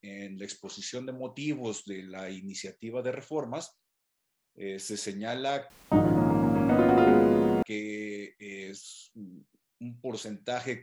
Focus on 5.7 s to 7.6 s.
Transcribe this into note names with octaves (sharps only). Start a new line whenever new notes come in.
A#1 G#2 D#3 D#4 F#4
C#4 F4
A#3 C#4
A#3
A#3
A#3 C#4
B3 D#4
C#4 F4
D#4 F#4
F4 G#4
G#3 B3